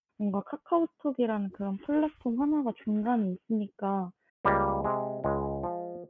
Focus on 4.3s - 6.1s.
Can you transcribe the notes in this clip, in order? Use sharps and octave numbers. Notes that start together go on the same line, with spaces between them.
C#2 G3 A#3
C3 G#3
C#2 G#3
F3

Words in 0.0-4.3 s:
뭔가 카카오톡이라는 그런 플랫폼 하나가 중간에 있으니까